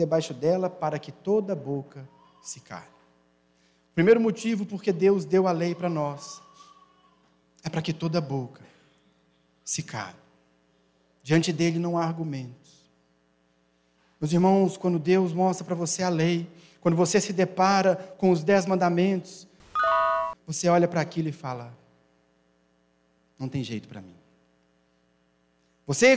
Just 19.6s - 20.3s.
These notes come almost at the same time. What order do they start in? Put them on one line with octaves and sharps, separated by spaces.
D#6 F#6 E5 C#6 B5